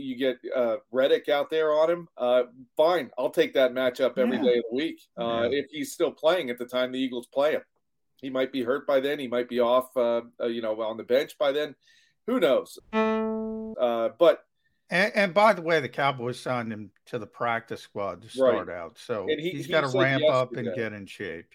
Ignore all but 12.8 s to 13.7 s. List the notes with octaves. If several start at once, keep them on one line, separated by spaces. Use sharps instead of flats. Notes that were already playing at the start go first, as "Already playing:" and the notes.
A3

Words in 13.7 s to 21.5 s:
but and, and, by the way, the Cowboys signed him to the practice squad to start right. out, so he, has got to ramp up and get in shape.